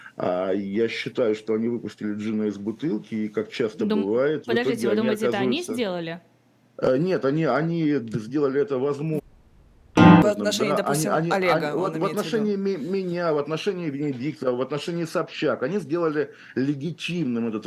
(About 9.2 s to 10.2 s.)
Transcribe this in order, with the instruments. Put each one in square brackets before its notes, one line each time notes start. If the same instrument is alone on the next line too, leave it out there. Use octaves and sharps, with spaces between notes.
[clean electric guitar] G2 F3 [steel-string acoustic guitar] D#3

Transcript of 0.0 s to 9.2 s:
а я считаю, что они выпустили джина из бутылки, и как часто Дум... бывает... Подождите, вы думаете, это они сделали? Э, нет, они, они сделали это возможным.